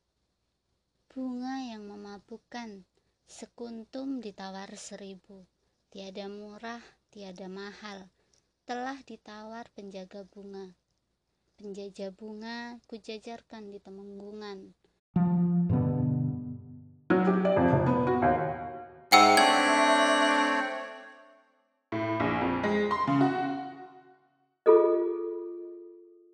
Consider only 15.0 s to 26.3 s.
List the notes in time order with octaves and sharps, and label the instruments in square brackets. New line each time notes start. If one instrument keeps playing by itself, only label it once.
[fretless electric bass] F3
G2 B2 D3 B3
[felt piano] F#3
G4
D5
F2
F1
B3
F#4
D#2
[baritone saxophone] G#2 [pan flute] E5 [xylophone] F#5 G5 E6
[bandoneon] A3 C4 C#5 [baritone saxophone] D4 [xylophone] G#6
[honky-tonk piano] A2
A#1
F2
G#3
C6
C#3
F#4
[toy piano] F4 G#4 A4 D#5